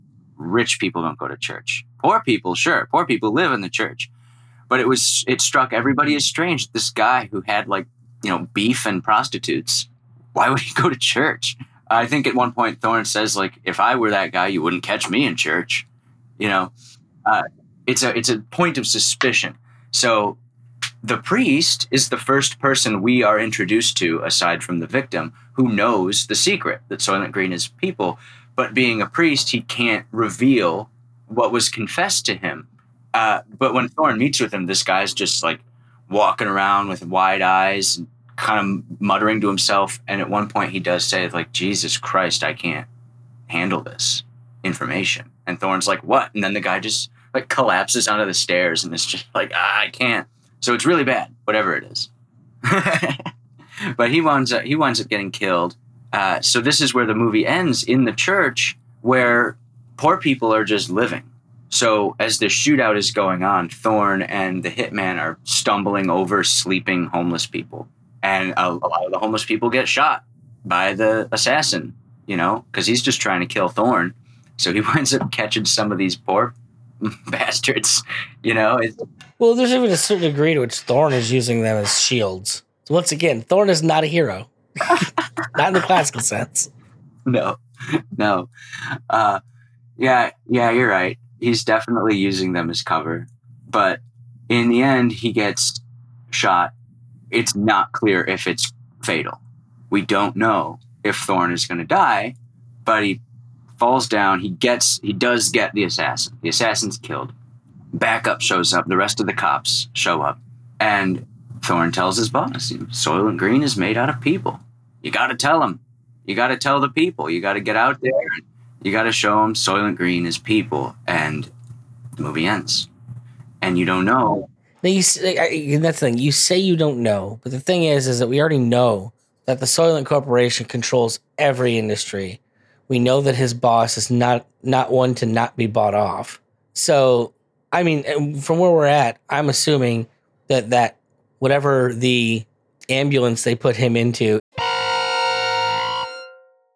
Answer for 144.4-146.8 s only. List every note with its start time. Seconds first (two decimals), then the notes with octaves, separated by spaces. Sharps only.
144.59 A#4 C5 F#5 A#5 B5 F6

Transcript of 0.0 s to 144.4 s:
Rich people don't go to church. Poor people, sure. Poor people live in the church. But it was it struck everybody as strange. This guy who had like, you know, beef and prostitutes, why would he go to church? I think at one point Thorn says like, if I were that guy, you wouldn't catch me in church. You know, uh, it's a it's a point of suspicion. So the priest is the first person we are introduced to, aside from the victim, who knows the secret that Soylent Green is people. But being a priest, he can't reveal what was confessed to him. Uh, but when Thorn meets with him, this guy's just like walking around with wide eyes, kind of muttering to himself. And at one point, he does say, "Like Jesus Christ, I can't handle this." information. And Thorn's like, what? And then the guy just like collapses onto the stairs and it's just like, ah, I can't. So it's really bad, whatever it is. but he winds up he winds up getting killed. Uh, so this is where the movie ends in the church where poor people are just living. So as the shootout is going on, Thorn and the hitman are stumbling over sleeping homeless people, and a, a lot of the homeless people get shot by the assassin. You know, because he's just trying to kill Thorn. So he winds up catching some of these poor bastards. You know, Well, there's even a certain degree to which Thorn is using them as shields. So once again, Thorn is not a hero, not in the classical sense. no, no. Uh, yeah, yeah, you're right. He's definitely using them as cover, but in the end, he gets shot. It's not clear if it's fatal. We don't know if Thorn is going to die, but he falls down. He gets, he does get the assassin. The assassin's killed. Backup shows up. The rest of the cops show up, and Thorn tells his boss, "Soylent Green is made out of people. You got to tell them. You got to tell the people. You got to get out there. You got to show them Soylent Green is people." And the movie ends, and you don't know. You, that's the thing. You say you don't know, but the thing is, is that we already know that the Soylent Corporation controls every industry. We know that his boss is not not one to not be bought off. So, I mean, from where we're at, I'm assuming that that whatever the ambulance they put him into